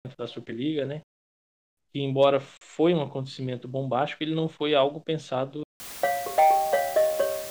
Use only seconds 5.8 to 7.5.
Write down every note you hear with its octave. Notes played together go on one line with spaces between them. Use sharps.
C#5 F5
G4
D#5 G5
G4
C#5 F5
G4 D#5
G4 C#5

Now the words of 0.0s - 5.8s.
da Superliga, né? Que embora foi um acontecimento bombástico, ele não foi algo pensado